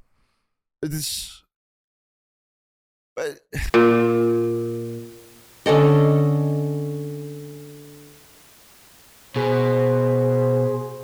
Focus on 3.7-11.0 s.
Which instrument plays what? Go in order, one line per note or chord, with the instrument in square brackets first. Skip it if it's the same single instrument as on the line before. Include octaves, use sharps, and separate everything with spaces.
[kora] A#2
[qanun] D3 C#4 A4 D#5
[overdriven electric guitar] B2 [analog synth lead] G#4 [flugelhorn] C5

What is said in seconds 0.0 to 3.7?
Het is. eh,